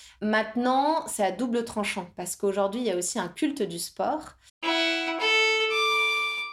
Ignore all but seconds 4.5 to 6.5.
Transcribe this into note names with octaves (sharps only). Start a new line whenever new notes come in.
E4 F#5
A4
D6